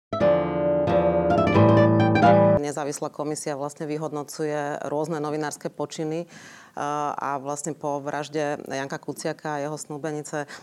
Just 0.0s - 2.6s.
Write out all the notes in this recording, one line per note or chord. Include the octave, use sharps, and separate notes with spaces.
E5
E2 D3 F3 D5
E2 D3 F3
F5
E5
D5
A2 E3 G3 C5
C5
D5
G5
G5
A2 E3 G3 F5